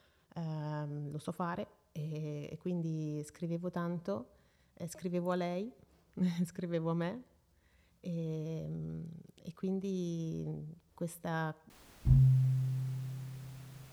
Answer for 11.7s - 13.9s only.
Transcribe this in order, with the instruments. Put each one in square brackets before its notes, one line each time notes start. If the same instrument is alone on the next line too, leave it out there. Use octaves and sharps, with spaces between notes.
[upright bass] C3 E3